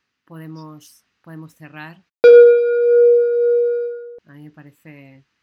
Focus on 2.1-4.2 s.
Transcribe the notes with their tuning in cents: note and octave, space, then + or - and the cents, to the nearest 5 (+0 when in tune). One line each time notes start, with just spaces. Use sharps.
A#4 +40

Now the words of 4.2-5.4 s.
A mí me parece